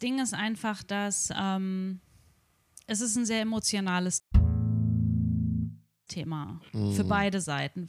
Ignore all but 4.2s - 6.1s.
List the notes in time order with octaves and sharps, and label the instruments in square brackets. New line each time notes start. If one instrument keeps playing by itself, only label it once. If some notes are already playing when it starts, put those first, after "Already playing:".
[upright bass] E2 A2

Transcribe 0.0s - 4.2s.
Ding ist einfach, dass ähm, es ist ein sehr emotionales